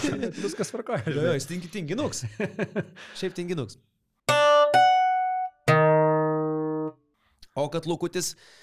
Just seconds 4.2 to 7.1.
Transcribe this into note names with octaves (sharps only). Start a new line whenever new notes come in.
D4
F#5
D#3